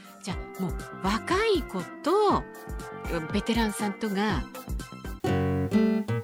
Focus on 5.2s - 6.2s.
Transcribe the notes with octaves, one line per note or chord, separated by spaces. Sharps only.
F#2 C#3 F#4
G3 A3
A#2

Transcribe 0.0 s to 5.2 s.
じゃあもう若い子とベテランさんとが